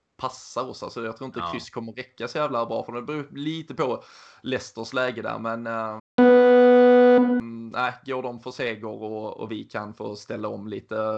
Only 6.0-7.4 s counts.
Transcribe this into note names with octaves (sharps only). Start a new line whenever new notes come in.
B3